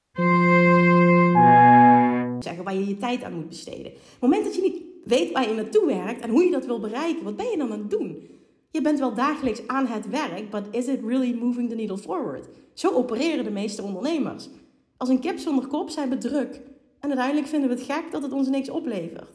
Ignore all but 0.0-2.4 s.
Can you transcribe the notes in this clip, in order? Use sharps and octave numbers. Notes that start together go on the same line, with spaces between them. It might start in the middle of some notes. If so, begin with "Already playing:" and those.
F3 C5
B2 G#5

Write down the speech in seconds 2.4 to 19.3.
zeggen. Waar je je tijd aan moet besteden. Op het moment dat je niet weet waar je naartoe werkt en hoe je dat wil bereiken, wat ben je dan aan het doen? Je bent wel dagelijks aan het werk, but is it really moving the needle forward? Zo opereren de meeste ondernemers. Als een kip zonder kop zijn we druk. En uiteindelijk vinden we het gek dat het ons niks oplevert.